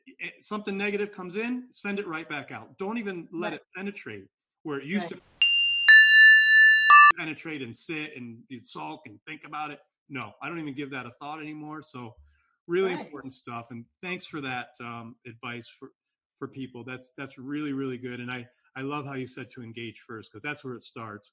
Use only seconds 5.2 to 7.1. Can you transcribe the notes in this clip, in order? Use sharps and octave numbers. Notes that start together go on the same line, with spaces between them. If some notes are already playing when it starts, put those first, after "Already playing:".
F7
A6
D6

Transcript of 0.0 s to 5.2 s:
something negative comes in, send it right back out. Don't even let right. it penetrate where it used right.